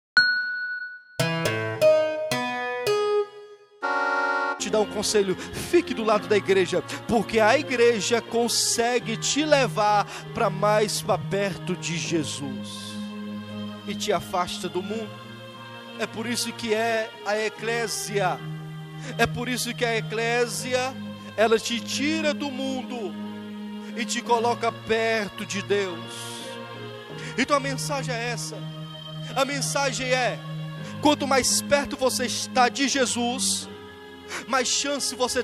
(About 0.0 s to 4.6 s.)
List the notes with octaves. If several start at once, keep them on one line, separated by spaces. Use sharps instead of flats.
F#6
E3
A2
D#4
B3
G#4
C#4 D4 F#4 A#4